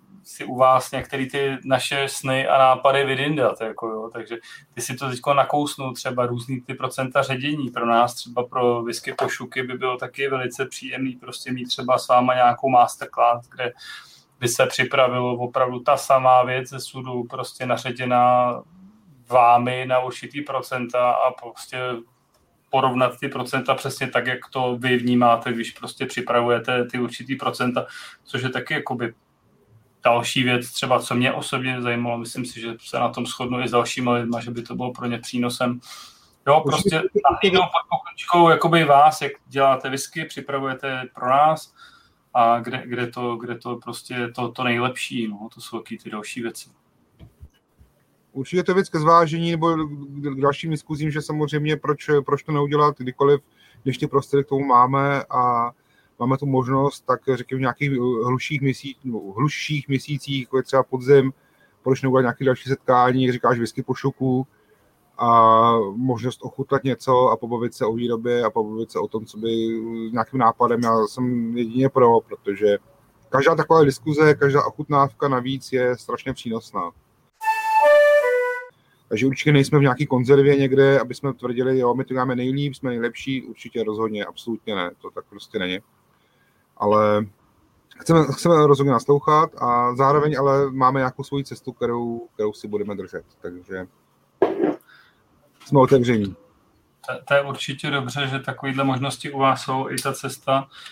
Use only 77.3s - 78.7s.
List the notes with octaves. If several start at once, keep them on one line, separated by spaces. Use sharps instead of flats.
A5
D5
B4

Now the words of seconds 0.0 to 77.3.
si u vás některé ty naše sny a nápady vydindat, jako jo. takže ty si to teď nakousnul třeba různý ty procenta ředění. Pro nás třeba pro whisky pošuky by bylo taky velice příjemný prostě mít třeba s váma nějakou masterclass, kde by se připravilo opravdu ta samá věc ze sudu prostě naředěná vámi na určitý procenta a prostě porovnat ty procenta přesně tak, jak to vy vnímáte, když prostě připravujete ty určitý procenta, což je taky jakoby další věc, třeba co mě osobně zajímalo, myslím si, že se na tom shodnu i s dalšími lidmi, že by to bylo pro ně přínosem. Jo, prostě nabídnout pod pokličkou jakoby vás, jak děláte whisky, připravujete pro nás a kde, kde, to, kde to prostě to, to nejlepší, no, to jsou taky ty další věci. Určitě to je věc ke zvážení nebo k dalším diskuzím, že samozřejmě proč, proč to neudělat kdykoliv, když ty prostředky k tomu máme a máme tu možnost, tak řekněme v nějakých hluších, měsíc, nebo hluších měsících, jako je třeba podzim, proč neudělat nějaké další setkání, jak říkáš, whisky po šuku a možnost ochutnat něco a pobavit se o výrobě a pobavit se o tom, co by nějakým nápadem. Já jsem jedině pro, protože každá taková diskuze, každá ochutnávka navíc je strašně přínosná.